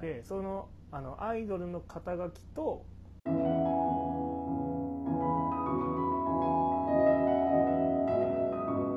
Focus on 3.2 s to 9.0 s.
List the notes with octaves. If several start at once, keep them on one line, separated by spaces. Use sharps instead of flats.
E2 C#3 E3 E5
F#5
G#5
E2 C#3 E3
E2 C#3 E3
E2 C#3 E3 G#5
B5
B5
D#6
E2 C#3 F#3 C#6
C#6
B5
E5
E2 C#3 F#3 G#5
G#5
E5
E2 C#3 F#3 D#5
D#5
E5
F#5
E2 C#3 F#3 D#5
E5
D#5
C#2 B2 F#3 E5
E5
D#6
C#2 B2 F#3 C#6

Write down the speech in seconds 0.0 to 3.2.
でそのあのアイドルの肩書きと、